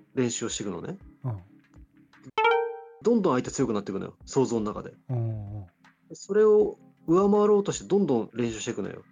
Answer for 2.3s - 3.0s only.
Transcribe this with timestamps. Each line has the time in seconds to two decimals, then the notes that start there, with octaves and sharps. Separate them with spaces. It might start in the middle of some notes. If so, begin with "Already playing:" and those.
2.38 A4
2.44 A#4
2.51 G5